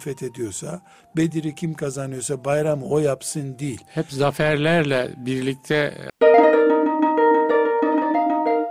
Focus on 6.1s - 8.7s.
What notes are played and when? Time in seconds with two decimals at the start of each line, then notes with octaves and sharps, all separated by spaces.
6.21 A#4 D#5
6.34 F5
6.38 D#4
6.43 D#5
6.53 A#4 D5
6.70 D#4
6.86 D#4
7.02 D#4
7.17 A#4
7.34 D#4
7.49 A#4 D5
7.65 A#4
7.82 D#4 D5
7.92 D#5
7.98 D#4 D5
8.14 D#4 F5
8.30 D#4
8.45 A#4 F5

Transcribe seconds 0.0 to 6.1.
fethediyorsa, Bedir'i kim kazanıyorsa bayramı o yapsın değil. Hep zaferlerle birlikte